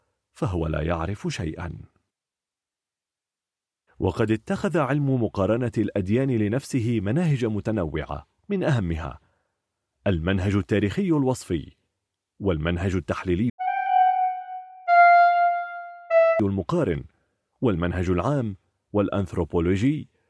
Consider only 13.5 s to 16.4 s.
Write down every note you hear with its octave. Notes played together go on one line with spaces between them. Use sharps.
F#5
G5
F#5
F5
E5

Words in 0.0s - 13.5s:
فهو لا يعرف شيئا. وقد اتخذ علم مقارنة الأديان لنفسه مناهج متنوعة من أهمها المنهج التاريخي الوصفي والمنهج التحليلي